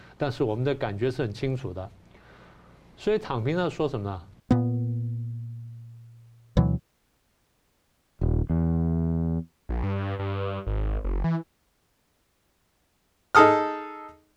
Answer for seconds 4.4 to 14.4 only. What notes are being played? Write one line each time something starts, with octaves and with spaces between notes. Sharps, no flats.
A#2 B3
D2 B2 E3 F#3
D#1
E2
A#1
G2
G2
G#1
F#1
E3
D#4 G#4 A4 D#6 F6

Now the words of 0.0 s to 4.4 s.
但是我们的感觉是很清楚的。所以躺平呢说什么呢？